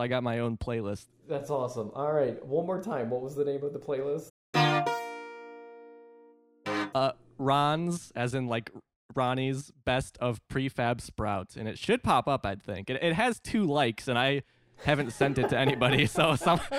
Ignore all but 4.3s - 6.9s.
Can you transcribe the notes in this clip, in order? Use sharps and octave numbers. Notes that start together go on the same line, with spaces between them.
D3 A#3 F4
A#4
G2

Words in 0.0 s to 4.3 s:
I got my own playlist. that's awesome. All right, one more time. What was the name of the playlist?